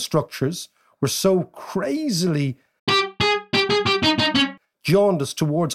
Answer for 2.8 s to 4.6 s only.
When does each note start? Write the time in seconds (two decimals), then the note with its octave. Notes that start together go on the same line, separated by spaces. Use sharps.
2.89 G4
3.21 G#4
3.54 G4
3.70 G#4
3.86 G4
4.03 D#4
4.19 D#4
4.35 C#4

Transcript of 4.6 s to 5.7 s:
jaundiced towards